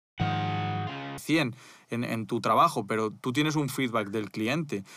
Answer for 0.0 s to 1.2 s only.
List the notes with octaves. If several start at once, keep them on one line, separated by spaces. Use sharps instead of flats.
G#2 D#3 F3 F#3 G#4 F#5
C#3 F4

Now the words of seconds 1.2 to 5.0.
100 en, en, tu trabajo, pero tú tienes un feedback del cliente.